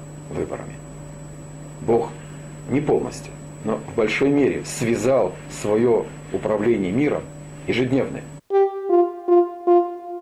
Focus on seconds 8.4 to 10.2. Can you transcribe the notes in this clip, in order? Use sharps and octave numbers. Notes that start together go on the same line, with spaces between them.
G4
F4
F4
F4